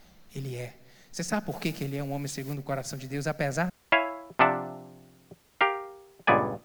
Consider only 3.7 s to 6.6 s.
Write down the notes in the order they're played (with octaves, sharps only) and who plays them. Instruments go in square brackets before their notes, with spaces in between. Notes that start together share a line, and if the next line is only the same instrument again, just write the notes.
[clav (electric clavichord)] E4 C#5 E5 F5 G#5
C3 F3 D4 E5 F#5 A5
G4 A#4 F5
C#2 G2 A#2 B3 D5 G#5